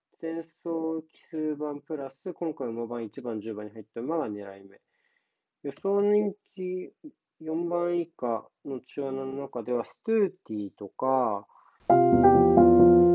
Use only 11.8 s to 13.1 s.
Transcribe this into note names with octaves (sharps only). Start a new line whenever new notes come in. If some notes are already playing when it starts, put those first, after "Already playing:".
C3 F4 F5
E2
G4 G5
F3
E2 F4 F5
F3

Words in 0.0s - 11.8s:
前走奇数番プラス、今回馬番1番、10番に入った馬が狙い目。予想人気 4番以下の中穴の中では、ストゥーティーとか、